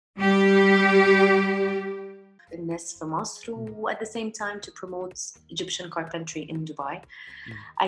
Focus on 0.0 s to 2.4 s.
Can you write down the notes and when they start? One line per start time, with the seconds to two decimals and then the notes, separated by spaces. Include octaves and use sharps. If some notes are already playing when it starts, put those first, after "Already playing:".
0.18 G3 G4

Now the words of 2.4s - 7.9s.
الناس في مصر و at the same time to promote Egyptian carpentry in Dubai. I